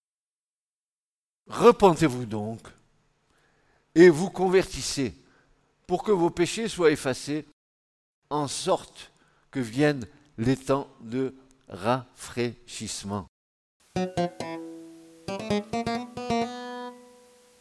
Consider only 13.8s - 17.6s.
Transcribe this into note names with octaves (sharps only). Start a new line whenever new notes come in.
F#3
F3
E3
G3
A3
G#3
A#3
A#3
B3
B3
A#3
B3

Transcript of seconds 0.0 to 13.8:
Repentez-vous donc et vous convertissez pour que vos péchés soient effacés, en sorte que viennent les temps de rafraîchissement